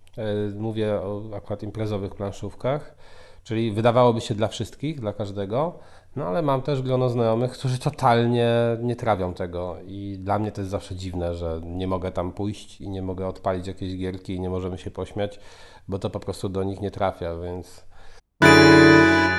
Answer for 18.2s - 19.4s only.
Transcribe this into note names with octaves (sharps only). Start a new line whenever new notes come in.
F#2 D3 E4 G#4 F#6 A6 D7